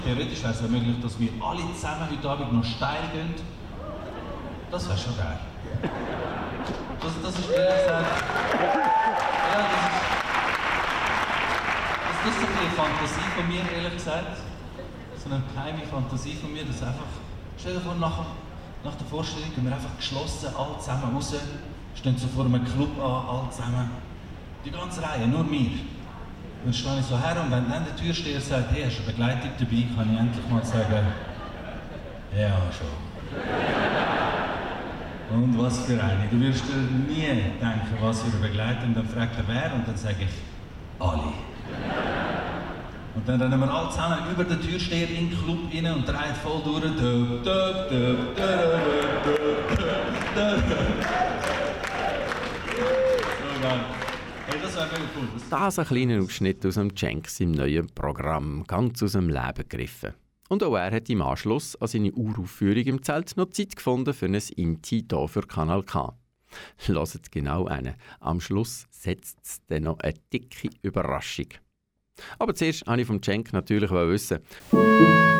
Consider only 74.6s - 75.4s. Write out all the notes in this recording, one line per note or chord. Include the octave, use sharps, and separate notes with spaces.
A3 C#5
E3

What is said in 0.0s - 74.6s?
Theoretisch wäre es auch möglich, dass wir alle zusammen heute Abend noch steil gehen. Das wäre schon geil. Das, das ist ehrlich gesagt. Ja, das ist das ist so eine Fantasie von mir, ehrlich gesagt. So eine geheime Fantasie von mir, dass einfach, stell dir vor, nach, nach der Vorstellung gehen wir einfach geschlossen, alle zusammen raus, stehen so vor einem Club an, alle zusammen. Die ganze Reihe, nur mir. Dann stehe ich so her und wenn dann der Türsteher sagt, hey, hast du Begleitung dabei, kann ich endlich mal sagen, ja, schon. Und was für eine. Du wirst dir nie denken, was für eine Begleitung. Dann fragt er wer und dann sage ich, alle. Und dann rennen wir alle zusammen über den Türsteher in den Club rein und drehen voll durch. Hey, das. Das ein kleiner Ausschnitt aus dem Jenks im neuen Programm, ganz aus dem Leben gegriffen. Und auch er hat im Anschluss an seine Uraufführung im Zelt noch Zeit gefunden für ein Inti hier für Kanal K. Lasst genau einen. Am Schluss setzt es dann noch eine dicke Überraschung. Aber zuerst wollte ich vom Cenk natürlich wissen,